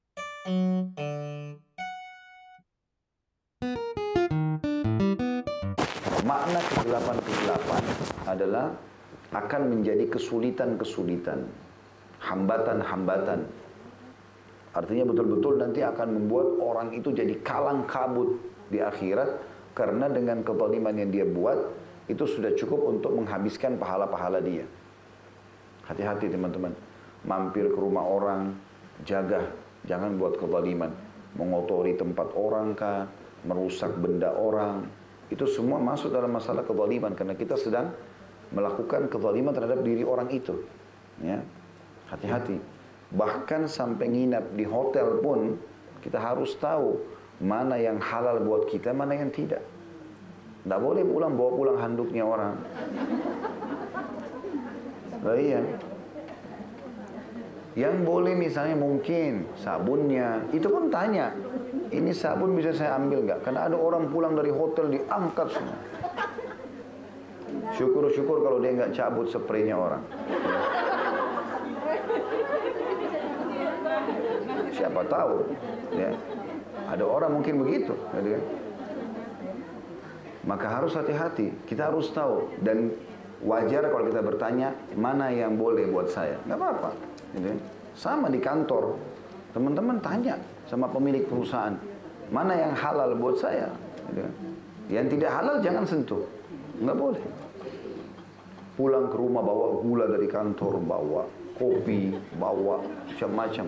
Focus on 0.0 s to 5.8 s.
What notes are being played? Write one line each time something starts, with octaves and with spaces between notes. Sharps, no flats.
D5
F#3
D3
F#5
B3
A#4
G#4
F4
D#3
D4
A2
G3
B3
D5
G2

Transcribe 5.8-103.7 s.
Makna kegelapan-kegelapan adalah akan menjadi kesulitan-kesulitan, hambatan-hambatan. Artinya betul-betul nanti akan membuat orang itu jadi kalang kabut di akhirat karena dengan kezaliman yang dia buat itu sudah cukup untuk menghabiskan pahala-pahala dia. Hati-hati teman-teman. Mampir ke rumah orang, jaga, jangan buat kezaliman. Mengotori tempat orang kah, merusak benda orang. Itu semua masuk dalam masalah kezaliman karena kita sedang melakukan kezaliman terhadap diri orang itu. Ya. Hati-hati. Bahkan sampai nginap di hotel pun kita harus tahu mana yang halal buat kita, mana yang tidak. Tidak boleh pulang bawa pulang handuknya orang. Lah iya. Yang boleh misalnya mungkin sabunnya, itu pun tanya, ini sabun bisa saya ambil nggak? Karena ada orang pulang dari hotel diangkat semua. Syukur-syukur kalau dia nggak cabut spraynya orang. Siapa tahu, ya. Ada orang mungkin begitu, gitu kan? Maka harus hati-hati. Kita harus tahu dan wajar kalau kita bertanya mana yang boleh buat saya. Nggak apa-apa. Gitu. Sama di kantor, teman-teman tanya sama pemilik perusahaan mana yang halal buat saya. Gitu. Yang tidak halal jangan sentuh, nggak boleh. Pulang ke rumah bawa gula dari kantor, bawa kopi, bawa macam-macam.